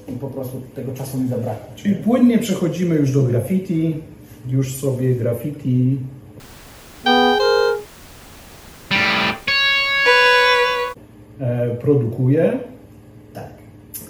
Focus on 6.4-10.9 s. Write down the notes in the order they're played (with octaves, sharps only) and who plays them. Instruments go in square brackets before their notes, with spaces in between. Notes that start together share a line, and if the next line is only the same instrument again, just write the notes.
[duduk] B3 [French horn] G#4 [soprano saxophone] G5
[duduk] A#4 [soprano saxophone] C5
[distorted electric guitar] A2 G3
C#5
[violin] B4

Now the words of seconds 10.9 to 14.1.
e, produkuje. Tak.